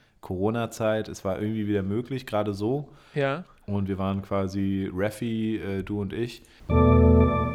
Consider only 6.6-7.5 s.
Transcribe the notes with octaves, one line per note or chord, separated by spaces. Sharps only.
E2 B2 A3 D5
D5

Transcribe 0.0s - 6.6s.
Corona-Zeit, es war irgendwie wieder möglich, gerade so. Ja. Und wir waren quasi Raffi, äh, du und ich,